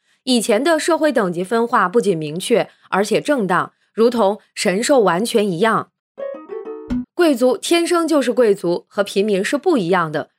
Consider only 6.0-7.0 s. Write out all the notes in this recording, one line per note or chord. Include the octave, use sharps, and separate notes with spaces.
C5 C#5 D#5
D#4
F#4 G4 A4
D#4 F#4 A4
B3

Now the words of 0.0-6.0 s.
以前的社会等级分化不仅明确，而且正当，如同神兽完全一样。